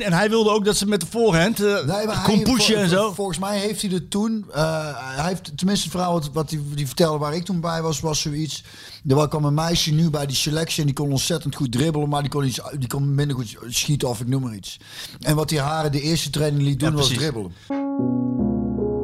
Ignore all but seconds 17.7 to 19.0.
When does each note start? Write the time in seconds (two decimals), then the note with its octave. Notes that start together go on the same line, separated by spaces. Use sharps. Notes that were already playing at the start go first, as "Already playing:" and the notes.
Already playing: C#4
17.99 B2
18.39 C#2
18.78 G#3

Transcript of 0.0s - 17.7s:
En hij wilde ook dat ze met de voorhand Nee, kon pushen en zo. Volgens mij heeft hij er toen, hij heeft tenminste het verhaal wat, wat hij die vertelde waar ik toen bij was, was zoiets. Er kwam een meisje nu bij die selectie en die kon ontzettend goed dribbelen, maar die kon, iets, die kon minder goed schieten of ik noem maar iets. En wat die haren de eerste training liet doen Ja, was dribbelen.